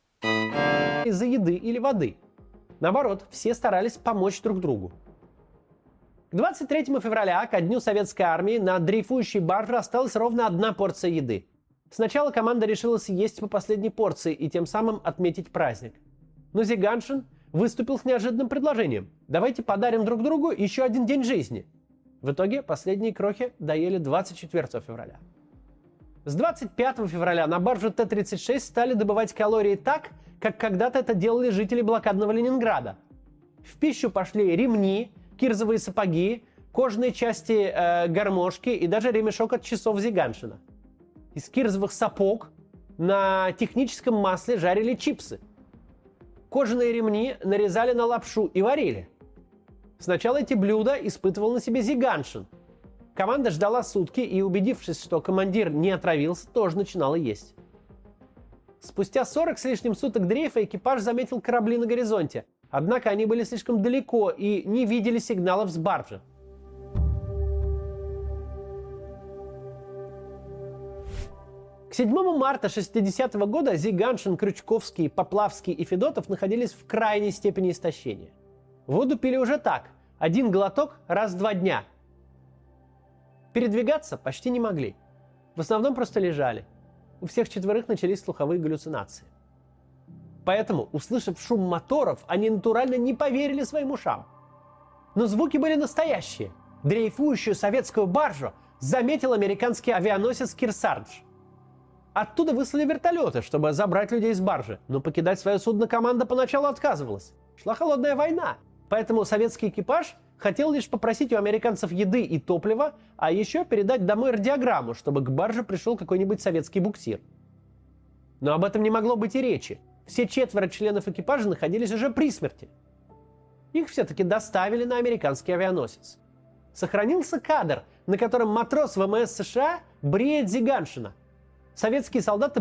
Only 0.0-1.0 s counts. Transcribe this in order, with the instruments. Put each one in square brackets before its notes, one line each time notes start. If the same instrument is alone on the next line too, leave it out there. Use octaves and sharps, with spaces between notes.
[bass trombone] A2 [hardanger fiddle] B5 D#6
[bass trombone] F1 [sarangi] D3 [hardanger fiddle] A#3 F5